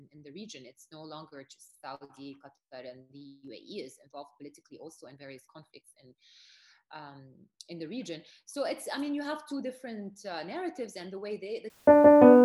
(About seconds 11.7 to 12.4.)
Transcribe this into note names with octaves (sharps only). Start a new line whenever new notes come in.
D4
D4
B3